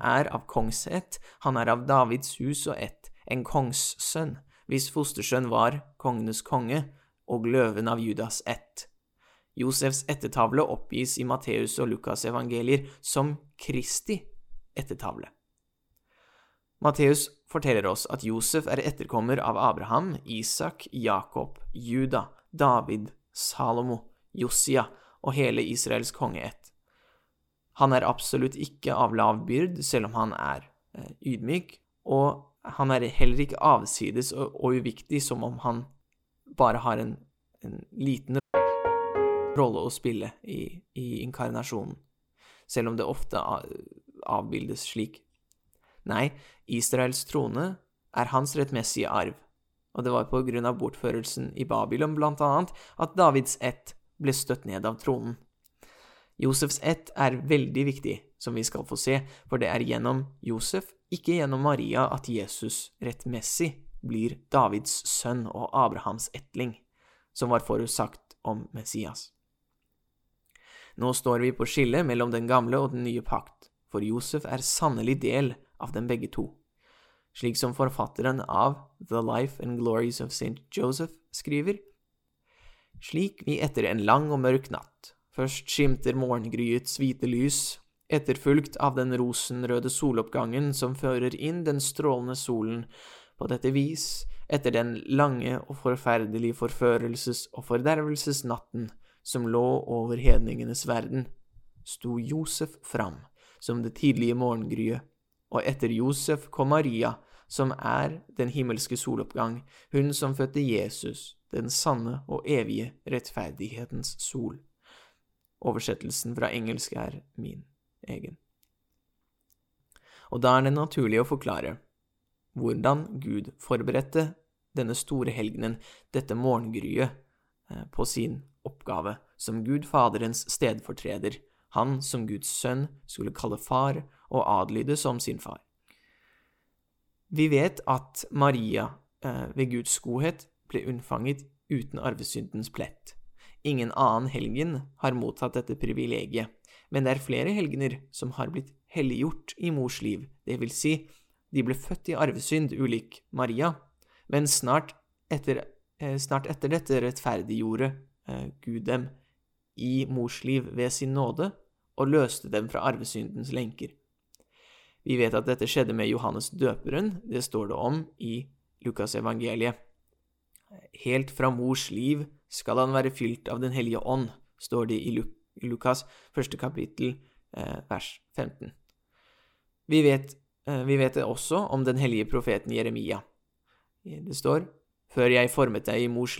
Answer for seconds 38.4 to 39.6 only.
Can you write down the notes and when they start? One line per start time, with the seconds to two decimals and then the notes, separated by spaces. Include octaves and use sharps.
38.54 A#4 C#5
38.85 A#4
39.15 G#4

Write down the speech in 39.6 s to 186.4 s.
rolle å spille i, i, inkarnasjonen, selv om det ofte avbildes slik. Nei, Israels trone er hans rettmessige arv, og det var på grunn av bortførelsen i Babylon blant annet at Davids ett ble støtt ned av tronen. Josefs ett er veldig viktig, som vi skal få se, for det er gjennom Josef, ikke gjennom Maria, at Jesus rettmessig blir Davids sønn og Abrahams ettling, som var forutsagt om Messias. Nå står vi på skillet mellom den gamle og den nye pakt, for Josef er sannelig del av dem begge to. Slik som forfatteren av The Life and Glories of St. Joseph skriver, slik vi etter en lang og mørk natt Først skimter morgengryets hvite lys, etterfulgt av den rosenrøde soloppgangen som fører inn den strålende solen. På dette vis, etter den lange og forferdelige forførelses- og fordervelsesnatten som lå over hedningenes verden, sto Josef fram som det tidlige morgengryet, og etter Josef kom Maria, som er den himmelske soloppgang, hun som fødte Jesus, den sanne og evige rettferdighetens sol. Oversettelsen fra engelsk er min egen. Og da er det naturlig å forklare hvordan Gud forberedte denne store helgenen, dette morgengryet, eh, på sin oppgave som Gud Faderens stedfortreder, han som Guds sønn skulle kalle far og adlyde som sin far. Vi vet at Maria eh, ved Guds godhet ble unnfanget uten arvesyndens plett. Ingen annen helgen har mottatt dette privilegiet, men det er flere helgener som har blitt helliggjort i mors liv, det vil si, de ble født i arvesynd ulik Maria, men snart etter, eh, snart etter dette rettferdiggjorde eh, Gud dem i mors liv ved sin nåde og løste dem fra arvesyndens lenker. Vi vet at dette skjedde med Johannes døperen, det står det om i Lukas evangeliet. Helt fra mors liv skal han være fylt av Den hellige ånd, står det i Lukas første kapittel, eh, vers 15. Vi vet, vi vet det også om den hellige profeten Jeremia. Det står, Før jeg formet deg i mors